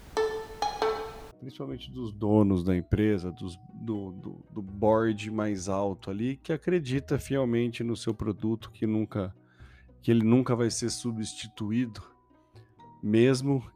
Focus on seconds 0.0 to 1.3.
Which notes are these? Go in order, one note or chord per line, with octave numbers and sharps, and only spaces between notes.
A4
G#5
A3